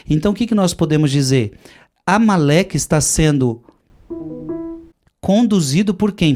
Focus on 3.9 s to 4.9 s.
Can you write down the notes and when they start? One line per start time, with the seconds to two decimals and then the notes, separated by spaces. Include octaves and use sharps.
4.10 E4
4.20 D#3
4.29 B3
4.39 D#3
4.49 E4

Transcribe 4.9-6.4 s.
conduzido por quem?